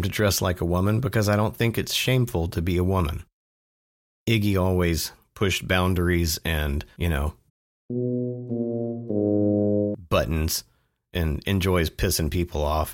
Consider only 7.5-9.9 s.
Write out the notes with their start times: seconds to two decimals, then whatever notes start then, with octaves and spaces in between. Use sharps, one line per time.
7.90 B2
8.50 A#2
9.10 G#2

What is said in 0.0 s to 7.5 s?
to dress like a woman because I don't think it's shameful to be a woman. Iggy always pushed boundaries and, you know,